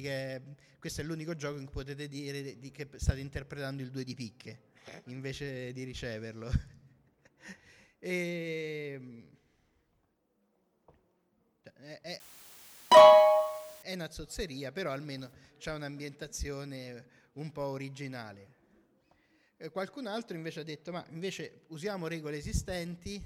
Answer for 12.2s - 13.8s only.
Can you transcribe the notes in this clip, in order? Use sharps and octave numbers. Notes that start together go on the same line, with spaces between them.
D#5 G#5 B5 C#6